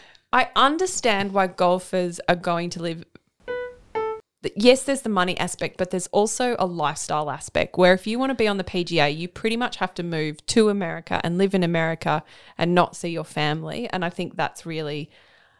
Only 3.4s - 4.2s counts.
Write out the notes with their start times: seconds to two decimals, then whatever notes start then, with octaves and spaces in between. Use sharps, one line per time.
3.48 B4
3.95 A4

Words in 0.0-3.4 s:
I understand why golfers are going to LIV.